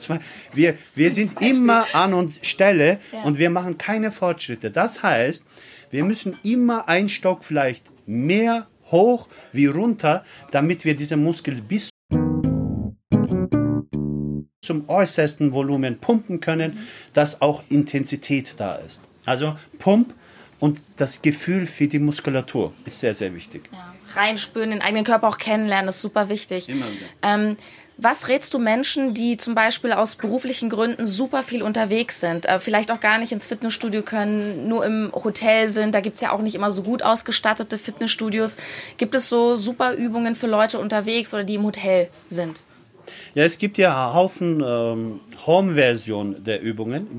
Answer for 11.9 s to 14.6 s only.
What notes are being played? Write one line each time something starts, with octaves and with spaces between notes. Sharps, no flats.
F2 D#3 B3
D#1 G#1 D#2 C4
A2 D3 G#3 B3
F#1 B1 F2 F#3
D2 A#2 D4
D2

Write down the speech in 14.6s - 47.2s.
zum äußersten Volumen pumpen können, dass auch Intensität da ist. Also Pump und das Gefühl für die Muskulatur ist sehr, sehr wichtig. Ja. Reinspüren, den eigenen Körper auch kennenlernen, ist super wichtig. Immer wieder. Ähm, was rätst du Menschen, die zum Beispiel aus beruflichen Gründen super viel unterwegs sind, äh, vielleicht auch gar nicht ins Fitnessstudio können, nur im Hotel sind? Da gibt es ja auch nicht immer so gut ausgestattete Fitnessstudios. Gibt es so super Übungen für Leute unterwegs oder die im Hotel sind? Ja, es gibt ja Haufen ähm, Home-Versionen der Übungen.